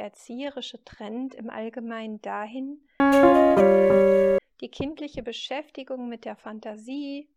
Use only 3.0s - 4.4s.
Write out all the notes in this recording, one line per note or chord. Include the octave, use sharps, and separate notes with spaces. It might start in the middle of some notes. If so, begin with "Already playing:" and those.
Already playing: C#4
C#5
F4
D#5
G3 C#5 D#5
G3